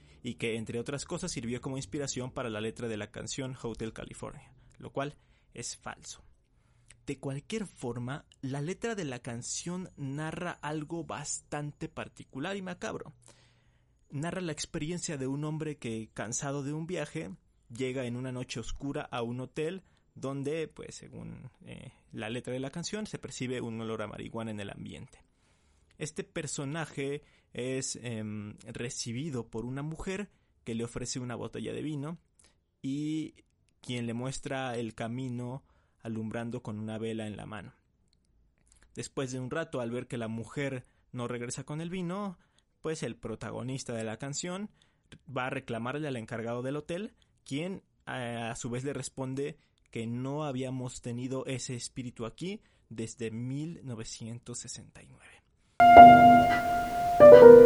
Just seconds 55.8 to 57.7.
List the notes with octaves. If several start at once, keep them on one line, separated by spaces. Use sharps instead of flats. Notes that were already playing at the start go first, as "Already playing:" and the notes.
Already playing: F5
F5
D5
B4
A#4